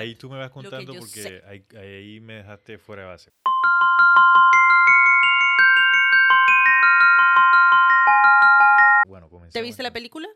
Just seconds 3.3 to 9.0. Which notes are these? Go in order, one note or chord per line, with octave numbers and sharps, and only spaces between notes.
C6
F6
C6
F6
C6
C6
C7
F6
C#7
C#7
F7
C#7
G6
F7
C#7
G6
C6
D#7
A#6
F6
F6
C6
C6
F6
C6
A#6
G#5
F6
F6
G#5
A#6